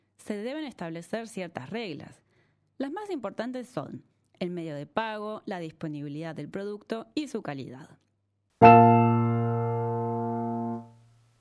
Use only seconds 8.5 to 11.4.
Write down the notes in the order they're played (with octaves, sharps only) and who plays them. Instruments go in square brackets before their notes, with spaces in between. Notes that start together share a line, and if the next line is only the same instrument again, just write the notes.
[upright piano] A#2 F5 A5 E6 E7